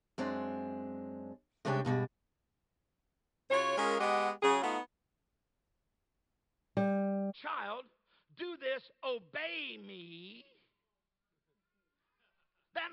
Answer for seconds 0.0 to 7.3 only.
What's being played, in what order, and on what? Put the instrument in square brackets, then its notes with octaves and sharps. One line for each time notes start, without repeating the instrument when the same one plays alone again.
[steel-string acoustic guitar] F#2 G#3 C4 D4
C3 G3 G#3 C#4 D4 G5
G2 B2 G3 G#3
[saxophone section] C#3 F4 F#4 C#5
G#3 C#4 F4 G#4 A#4
G#3 B3 G4 G#4 D#5 F#5
C#3 F#3 G#4
A3 B3 D#4 F4 F#4
[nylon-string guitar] G3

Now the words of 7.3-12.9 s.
child, do this, obey me, that